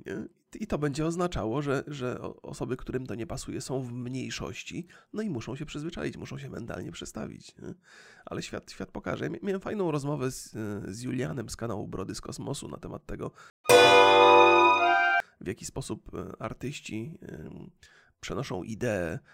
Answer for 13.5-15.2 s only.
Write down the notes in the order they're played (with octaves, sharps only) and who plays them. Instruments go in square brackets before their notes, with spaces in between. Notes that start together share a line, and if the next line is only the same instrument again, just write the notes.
[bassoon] G2 [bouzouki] F4 B4 [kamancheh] D#6
[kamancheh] F5 G5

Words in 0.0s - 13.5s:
Nie? I to będzie oznaczało, że, że osoby, którym to nie pasuje, są w mniejszości, no i muszą się przyzwyczaić, muszą się mentalnie przestawić. Nie? Ale świat, świat pokaże. Miałem fajną rozmowę z, z Julianem z kanału Brody z Kosmosu na temat tego,